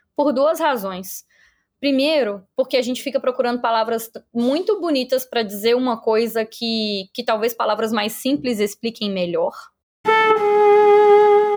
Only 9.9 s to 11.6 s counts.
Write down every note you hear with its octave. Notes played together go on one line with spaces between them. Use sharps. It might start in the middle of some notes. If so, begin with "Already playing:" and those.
A4
G#4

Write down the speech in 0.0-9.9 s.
por duas razões. Primeiro, porque a gente fica procurando palavras muito bonitas para dizer uma coisa que, que talvez palavras mais simples expliquem melhor.